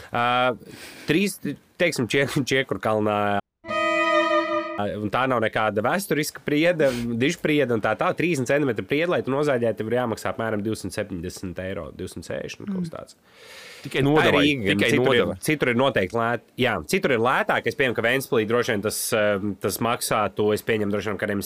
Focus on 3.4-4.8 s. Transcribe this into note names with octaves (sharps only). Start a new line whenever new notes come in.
E4 D#5